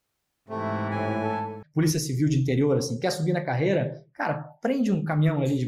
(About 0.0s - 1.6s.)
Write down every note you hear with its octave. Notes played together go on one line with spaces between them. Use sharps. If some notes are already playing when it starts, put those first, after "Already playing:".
G#2 C3 E3 A3
A2 G#5
A4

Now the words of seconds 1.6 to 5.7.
Polícia civil de interior, assim, quer subir na carreira, cara, prende um caminhão ali de